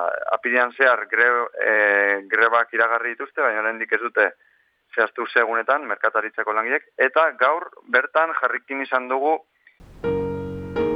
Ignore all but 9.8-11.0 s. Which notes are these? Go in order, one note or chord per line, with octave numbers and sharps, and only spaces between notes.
F#1 F#2 C#3 A#4
D#3 A#3 D#4 G#4 A#4